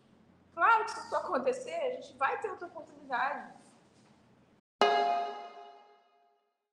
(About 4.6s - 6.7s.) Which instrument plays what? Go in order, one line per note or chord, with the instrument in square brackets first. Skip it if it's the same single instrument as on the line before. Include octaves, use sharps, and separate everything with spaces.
[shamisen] G#4 [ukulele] F5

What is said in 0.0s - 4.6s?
Claro que se isso acontecer, a gente vai ter outra oportunidade.